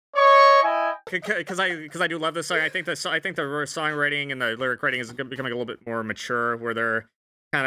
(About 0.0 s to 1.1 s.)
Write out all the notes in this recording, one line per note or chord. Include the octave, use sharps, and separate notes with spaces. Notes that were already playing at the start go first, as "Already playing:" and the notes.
C#5 D#5 C#6
E4 D#5 G5 G#5